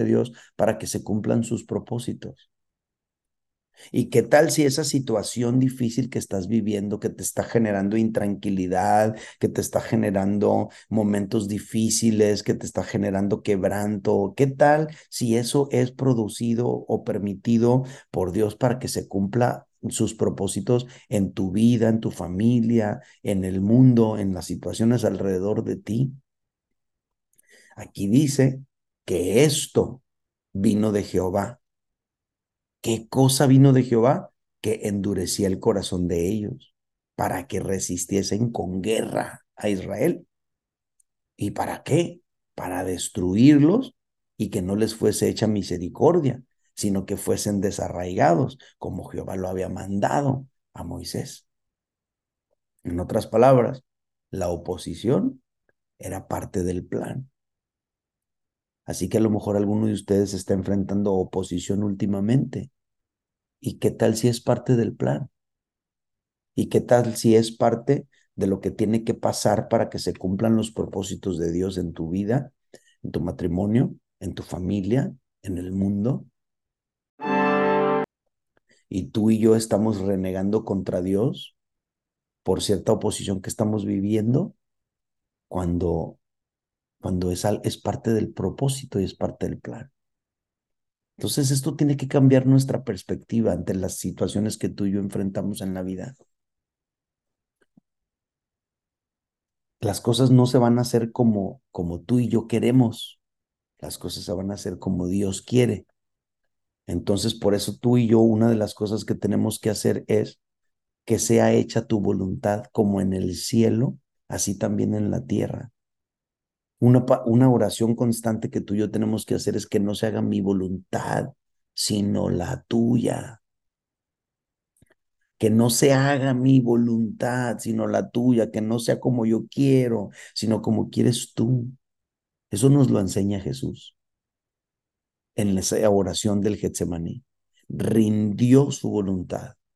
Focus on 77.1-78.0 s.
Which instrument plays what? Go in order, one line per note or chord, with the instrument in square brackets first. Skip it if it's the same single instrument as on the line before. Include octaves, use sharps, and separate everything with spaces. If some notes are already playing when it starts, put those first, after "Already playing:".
[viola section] D3 G3 C4 A5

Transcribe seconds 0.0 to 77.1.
Dios para que se cumplan sus propósitos? ¿Y qué tal si esa situación difícil que estás viviendo, que te está generando intranquilidad, que te está generando momentos difíciles, que te está generando quebranto, qué tal si eso es producido o permitido por Dios para que se cumpla sus propósitos en tu vida, en tu familia, en el mundo, en las situaciones alrededor de ti? Aquí dice que esto vino de Jehová ¿Qué cosa vino de Jehová? Que endurecía el corazón de ellos para que resistiesen con guerra a Israel. ¿Y para qué? Para destruirlos y que no les fuese hecha misericordia, sino que fuesen desarraigados, como Jehová lo había mandado a Moisés. En otras palabras, la oposición era parte del plan. Así que a lo mejor alguno de ustedes está enfrentando oposición últimamente. ¿Y qué tal si es parte del plan? ¿Y qué tal si es parte de lo que tiene que pasar para que se cumplan los propósitos de Dios en tu vida, en tu matrimonio, en tu familia, en el mundo?